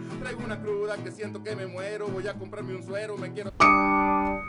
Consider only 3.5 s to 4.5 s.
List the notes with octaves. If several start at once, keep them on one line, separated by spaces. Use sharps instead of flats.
G3 D4 D6 D#6 C#7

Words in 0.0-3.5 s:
Traigo una cruda que siento que me muero, voy a comprarme un suero, me quiero